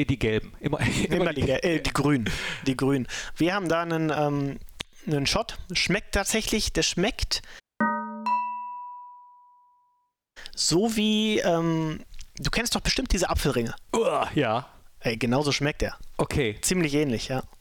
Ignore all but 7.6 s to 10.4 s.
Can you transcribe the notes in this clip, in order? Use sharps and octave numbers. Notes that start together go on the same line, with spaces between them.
A3
B5